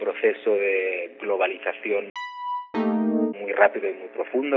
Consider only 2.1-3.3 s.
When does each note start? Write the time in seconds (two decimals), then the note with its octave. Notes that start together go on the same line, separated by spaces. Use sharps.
2.16 B5
2.74 A3 A#3 D#4 G4